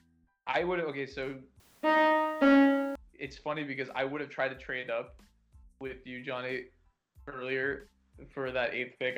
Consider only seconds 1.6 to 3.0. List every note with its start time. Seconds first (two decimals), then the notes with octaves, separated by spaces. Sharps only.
1.84 D#4
2.42 C#4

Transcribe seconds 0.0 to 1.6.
I would okay. So